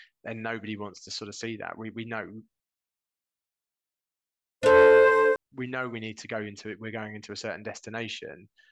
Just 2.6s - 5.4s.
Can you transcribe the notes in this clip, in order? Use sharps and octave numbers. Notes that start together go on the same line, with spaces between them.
D4 A4 C5